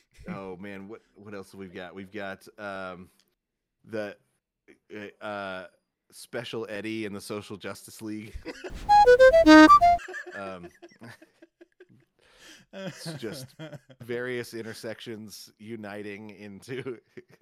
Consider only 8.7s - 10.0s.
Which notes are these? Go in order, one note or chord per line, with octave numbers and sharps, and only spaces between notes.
G#5
B4
C5
E5
D#4
D6
F5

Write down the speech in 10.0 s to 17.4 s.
Um it's just various intersections uniting into